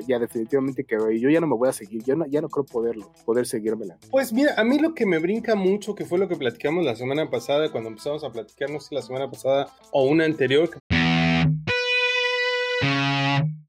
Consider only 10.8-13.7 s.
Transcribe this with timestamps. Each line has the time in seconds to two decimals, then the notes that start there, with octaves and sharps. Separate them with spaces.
10.91 E2
11.69 B4
12.82 C#3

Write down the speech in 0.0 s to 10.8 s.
ya definitivamente quedó y yo ya no me voy a seguir, yo no, ya no creo poderlo, poder seguírmela. Pues mira, a mí lo que me brinca mucho, que fue lo que platicamos la semana pasada, cuando empezamos a platicar, no sé, la semana pasada o una anterior, que